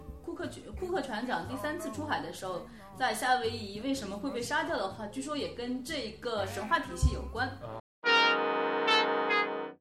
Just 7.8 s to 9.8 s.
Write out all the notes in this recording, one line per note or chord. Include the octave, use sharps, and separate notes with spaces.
F#2 D#3 G#3 B3 A#4
A4
G#4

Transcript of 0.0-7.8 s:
库克库克船长第三次出海的时候，在夏威夷为什么会被杀掉的话，据说也跟这一个神话体系有关。